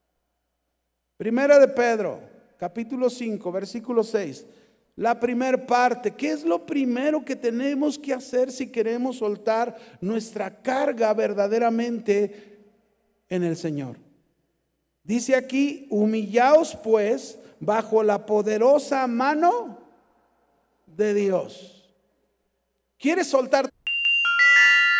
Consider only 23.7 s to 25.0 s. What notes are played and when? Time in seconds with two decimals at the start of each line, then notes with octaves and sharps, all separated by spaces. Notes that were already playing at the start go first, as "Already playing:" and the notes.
23.87 F7
24.05 F7
24.25 F6
24.39 B6
24.56 A6